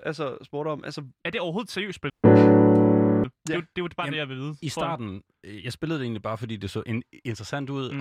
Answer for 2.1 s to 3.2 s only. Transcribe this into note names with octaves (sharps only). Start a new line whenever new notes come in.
A2 F#3 D4 B4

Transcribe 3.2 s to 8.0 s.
Det, er Ja. jo, det er jo bare Jamen, det, jeg vil vide. I starten, øh, jeg spillede det egentlig bare, fordi det så in- interessant ud, mm.